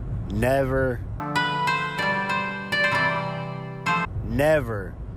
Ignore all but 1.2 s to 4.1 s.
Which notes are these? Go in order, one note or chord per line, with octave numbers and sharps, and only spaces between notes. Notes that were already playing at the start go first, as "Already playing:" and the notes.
Already playing: D3 F3 A3
B4
C5
B2 G3 D5
C5
D5
C5
C3 E3 G3 D5
C3 F3 A3 C5